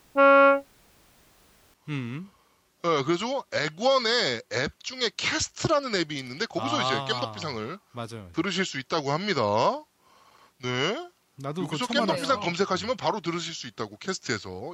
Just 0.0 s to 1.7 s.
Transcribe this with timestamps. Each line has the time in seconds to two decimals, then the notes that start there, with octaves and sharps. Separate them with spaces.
0.17 C#4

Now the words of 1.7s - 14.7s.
음. 어, 그래서 엑원의 앱 중에 캐스트라는 앱이 있는데, 거기서 아. 이제 겜덕비상을 맞아요. 들으실 수 있다고 합니다. 네. 나도 그거 처음 알았어. 검색하시면 바로 들으실 수 있다고, 캐스트에서.